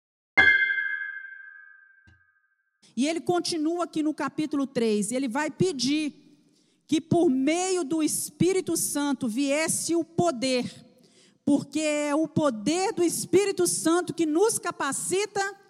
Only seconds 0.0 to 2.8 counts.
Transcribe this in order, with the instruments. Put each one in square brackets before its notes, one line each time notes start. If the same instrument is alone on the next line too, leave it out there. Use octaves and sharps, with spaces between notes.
[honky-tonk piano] G6 G#6 C7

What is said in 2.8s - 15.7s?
E ele continua aqui no capítulo 3, ele vai pedir que por meio do Espírito Santo viesse o poder, porque é o poder do Espírito Santo que nos capacita